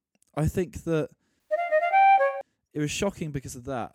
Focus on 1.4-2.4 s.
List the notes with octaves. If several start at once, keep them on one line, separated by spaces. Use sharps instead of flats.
D#5
F5
D#5
F5
G5
C#5